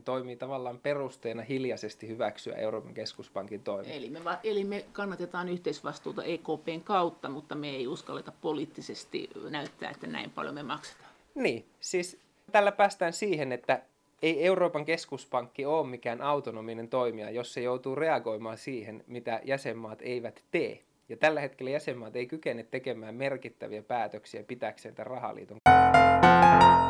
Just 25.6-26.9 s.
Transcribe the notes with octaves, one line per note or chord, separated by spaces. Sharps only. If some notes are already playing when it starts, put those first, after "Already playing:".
F1 F#5
F1 F5
F3 F#5
G#5
F1
A#5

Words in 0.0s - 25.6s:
toimii tavallaan perusteena hiljaisesti hyväksyä Euroopan keskuspankin toimintaa. Eli me, eli me kannatetaan yhteisvastuuta EKPn kautta, mutta me ei uskalleta poliittisesti näyttää, että näin paljon me maksetaan. Niin, siis tällä päästään siihen, että ei Euroopan keskuspankki ole mikään autonominen toimija, jos se joutuu reagoimaan siihen, mitä jäsenmaat eivät tee. Ja tällä hetkellä jäsenmaat ei kykene tekemään merkittäviä päätöksiä pitäkseen tämän rahaliiton